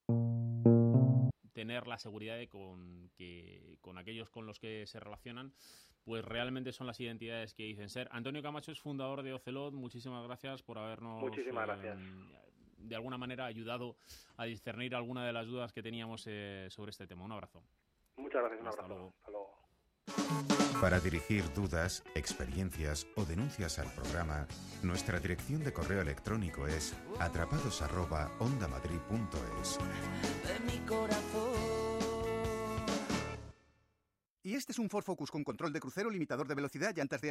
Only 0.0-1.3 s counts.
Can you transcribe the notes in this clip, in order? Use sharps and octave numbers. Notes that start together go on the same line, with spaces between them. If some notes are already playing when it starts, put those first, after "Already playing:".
A#2
A#2
C3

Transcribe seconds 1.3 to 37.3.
tener la seguridad de con, que con aquellos con los que se relacionan, pues realmente son las identidades que dicen ser. Antonio Camacho es fundador de Ocelot. Muchísimas gracias por habernos eh, de alguna manera ayudado a discernir alguna de las dudas que teníamos eh, sobre este tema. Un abrazo. Muchas gracias, un abrazo. Hasta luego. Para dirigir dudas, experiencias o denuncias al programa, nuestra dirección de correo electrónico es atrapados@ondamadrid.es. Y este es un Ford Focus con control de crucero, limitador de velocidad, llantas de